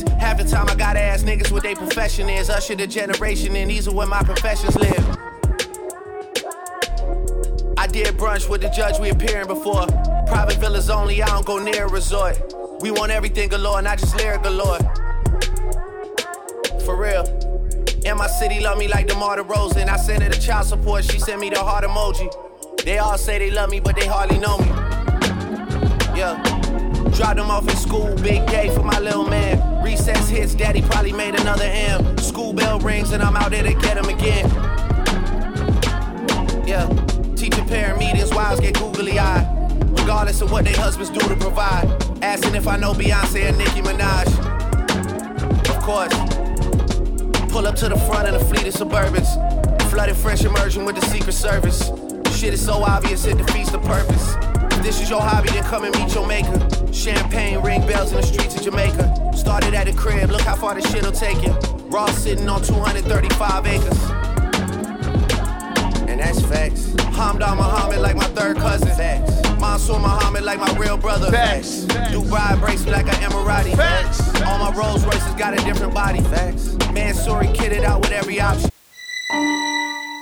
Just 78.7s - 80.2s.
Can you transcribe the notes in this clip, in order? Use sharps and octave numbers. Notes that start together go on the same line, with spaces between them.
B6
D4 A#5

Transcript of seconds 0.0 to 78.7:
Half the time, I gotta ask niggas what their profession is. Usher the generation, and these are where my professions live. I did brunch with the judge we appearing before. Private villas only, I don't go near a resort. We want everything galore, not just lyric galore. For real. And my city love me like the DeMar DeRozan. I sent her the child support, she sent me the heart emoji. They all say they love me, but they hardly know me. Yeah. Dropped them off in school, big day for my little man. Recess hits, daddy probably made another M. School bell rings, and I'm out there to get him again. Yeah. Teacher parent meetings, wives get googly eyed. Regardless of what their husbands do to provide. Asking if I know Beyonce and Nicki Minaj. Of course. Pull up to the front of the fleet of Suburbans. Flooded fresh immersion with the Secret Service. Shit is so obvious, it defeats the purpose. If this is your hobby, then come and meet your maker. Champagne, ring bells in the streets of Jamaica. Started at the crib, look how far this shit'll take you. Raw sitting on 235 acres. And that's facts. Hamdan Muhammad like my third cousin. Facts. Mansour Muhammad like my real brother. Facts. Dubai breaks me like an Emirati. Facts. All my Rolls Royces got a different body. Facts. Mansory kitted out with every option.